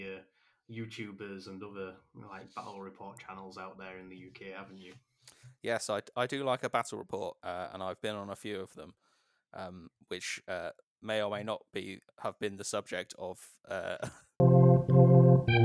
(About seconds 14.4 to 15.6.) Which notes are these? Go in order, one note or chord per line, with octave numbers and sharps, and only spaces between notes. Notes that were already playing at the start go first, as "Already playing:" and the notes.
Already playing: C3 F3
C3 F3
A#2 G5